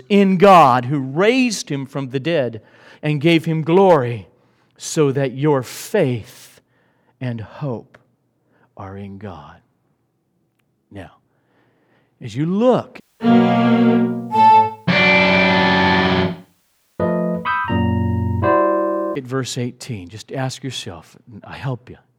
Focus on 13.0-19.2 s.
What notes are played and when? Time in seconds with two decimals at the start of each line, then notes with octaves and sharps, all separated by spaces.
13.21 B2 F#3 A#3
14.32 A2 A4 A5
14.88 F#2 D4
17.00 F3 A3 B4 D#5
17.45 B5 C#6 D#6 E6 G6
17.68 F#2 A#2 A#5
18.42 G3 E4 F#4 C5 D5